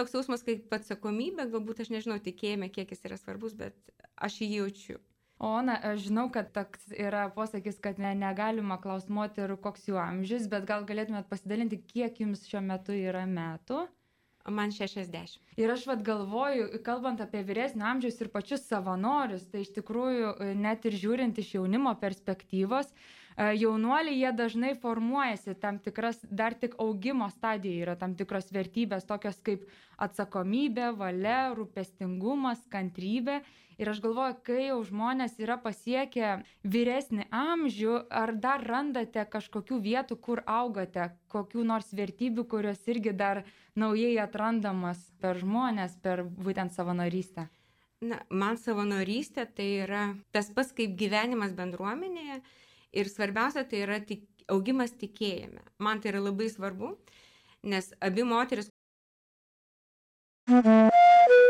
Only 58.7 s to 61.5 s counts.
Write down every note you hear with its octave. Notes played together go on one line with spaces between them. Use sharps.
B3
A3
F5
B4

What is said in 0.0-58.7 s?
toks jausmas kaip atsakomybė, galbūt aš nežinau tikėjime, kiek jis yra svarbus, bet aš jį jaučiu. O, na, aš žinau, kad toks yra posakis, kad ne, negalima klausti moterų, koks jų amžius, bet gal galėtumėt pasidalinti, kiek jums šiuo metu yra metų? Man 60. Ir aš vad galvoju, kalbant apie vyresnio amžiaus ir pačius savanorius, tai iš tikrųjų e, net ir žiūrint iš jaunimo perspektyvos, e, jaunuoliai jie dažnai formuojasi tam tikras, dar tik augimo stadijoje yra tam tikros vertybės, tokios kaip atsakomybė, valia, rūpestingumas, kantrybė. Ir aš galvoju, kai jau žmonės yra pasiekę vyresnį amžių, ar dar randate kažkokių vietų, kur augate, kokių nors vertybių, kurios irgi dar naujai atrandamas per žmonės, per būtent savanorystę? Na, man savanorystė tai yra tas pats kaip gyvenimas bendruomenėje ir svarbiausia tai yra tik, augimas tikėjime. Man tai yra labai svarbu, nes abi moteris,